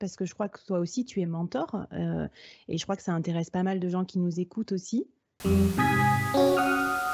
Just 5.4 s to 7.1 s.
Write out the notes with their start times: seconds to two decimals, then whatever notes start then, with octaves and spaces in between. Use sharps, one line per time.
5.45 F2 G3
5.77 G#2 C3 G#5 D#6 G#6 B6
6.34 C#4 F#4
6.57 F#5 D#6 F6